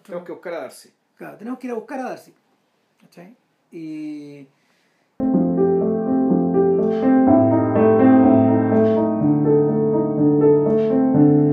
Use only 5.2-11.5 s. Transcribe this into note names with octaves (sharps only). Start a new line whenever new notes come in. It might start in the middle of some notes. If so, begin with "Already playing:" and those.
Already playing: A3 C4
F3
G4
A3
C4
F3
G4
A3
C4
A2
D#4
A3
C4
A2
D#4
A3
D#4
D3
A4
A3
D#4
D3
A4
A3
C4
D3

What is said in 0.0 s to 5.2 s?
Tenemos que buscar a Darcy. Claro, tenemos que ir a buscar a Darcy. ¿Cachai? Y,